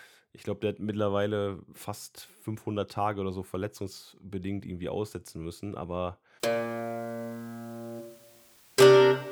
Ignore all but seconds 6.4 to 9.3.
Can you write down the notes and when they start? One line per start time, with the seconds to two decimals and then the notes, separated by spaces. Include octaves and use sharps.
6.43 A#2
8.78 C3 D4 A#4